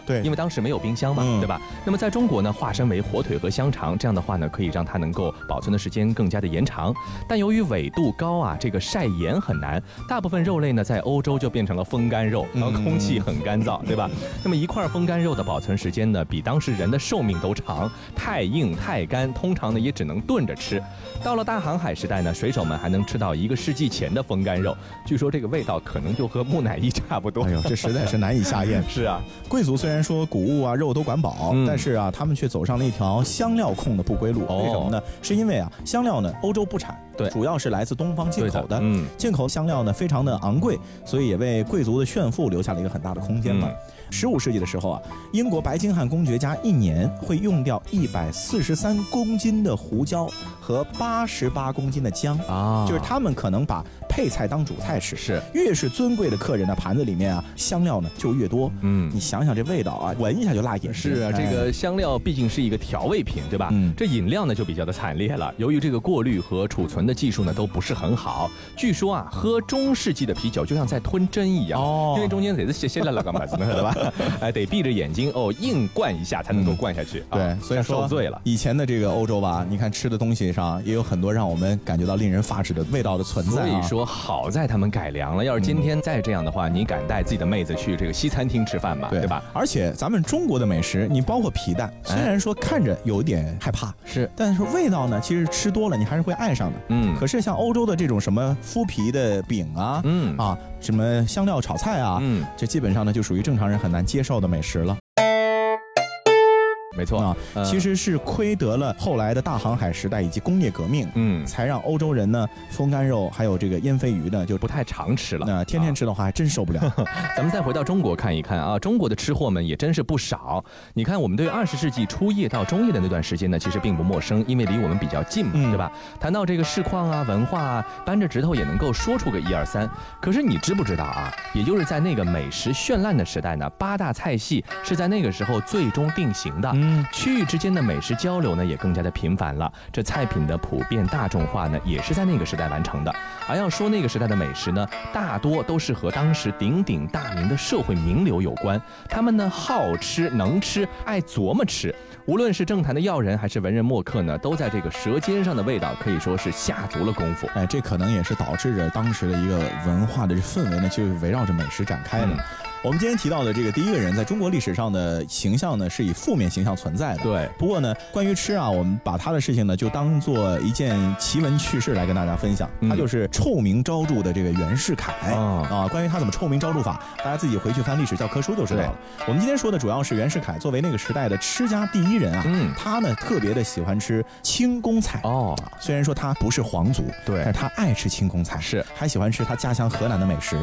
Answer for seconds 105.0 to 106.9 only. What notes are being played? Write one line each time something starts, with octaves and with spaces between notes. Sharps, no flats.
A3
F5
A4